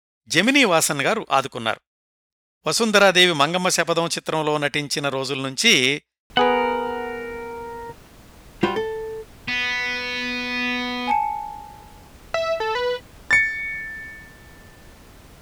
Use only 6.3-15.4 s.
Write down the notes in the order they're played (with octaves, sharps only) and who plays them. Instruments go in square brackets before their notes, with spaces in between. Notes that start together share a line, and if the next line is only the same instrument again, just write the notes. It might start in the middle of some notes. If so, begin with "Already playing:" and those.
[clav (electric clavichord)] B3 G#4 B4 [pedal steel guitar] A#4 F#5
[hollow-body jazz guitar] G3 F4 F#4 C5
A4
[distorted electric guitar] B3
[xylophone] G#5 A5 C#7
[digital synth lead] E5
A4
B4
[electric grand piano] A6 C#7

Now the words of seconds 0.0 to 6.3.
జమినీ వాసన్ గారు ఆదుకున్నారు. వసుంధరాదేవి మంగమ్మ శపథం చిత్రంలో నటించిన రోజుల్నుంచి